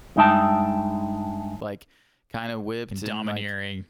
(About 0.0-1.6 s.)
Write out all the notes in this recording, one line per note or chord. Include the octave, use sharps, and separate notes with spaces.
G2 G#3 D#4 E5 G5 A5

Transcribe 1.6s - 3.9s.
like kind of whipped and, like- domineering.